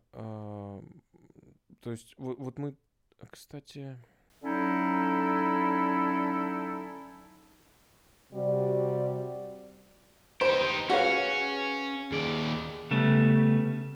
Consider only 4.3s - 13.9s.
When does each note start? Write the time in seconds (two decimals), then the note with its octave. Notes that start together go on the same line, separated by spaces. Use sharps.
4.43 D3 F#3 C#4 D#4 E4 A4
8.33 C3 G3 F#4 D5
10.41 D#4 G4 C5 E7
10.90 C#4 F#4 G#4 B4 C#5 F5
12.12 D#2 G#4 D5 D7
12.91 C#3 G3 A3 B3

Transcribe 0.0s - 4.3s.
А, то есть вот, вот мы, кстати,